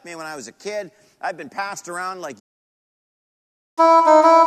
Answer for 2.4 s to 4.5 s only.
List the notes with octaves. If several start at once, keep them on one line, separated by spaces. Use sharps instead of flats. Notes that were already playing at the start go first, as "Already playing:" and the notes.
E4
D#4
E4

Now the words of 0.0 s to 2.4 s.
me when I was a kid. I've been passed around like